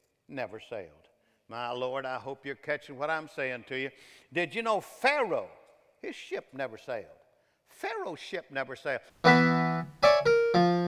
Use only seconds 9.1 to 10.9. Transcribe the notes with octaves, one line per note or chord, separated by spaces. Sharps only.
E3 B3 B4 E5
C#5 D5 E5 G#5
A#4
F3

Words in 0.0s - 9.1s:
never sailed. My Lord, I hope you're catching what I'm saying to you. Did you know Pharaoh, his ship never sailed? Pharaoh's ship never sailed.